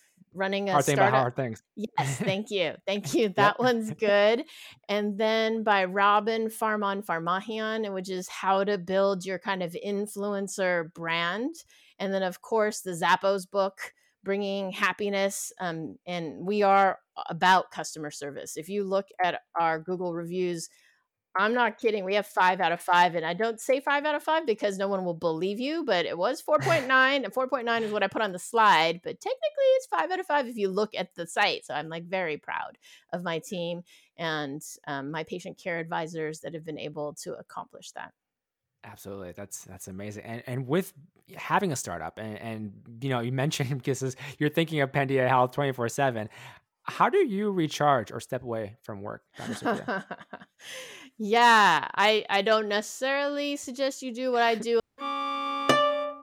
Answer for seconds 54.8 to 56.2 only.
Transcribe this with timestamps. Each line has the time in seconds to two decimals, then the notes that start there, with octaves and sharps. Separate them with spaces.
54.99 C#4 D6
55.69 D5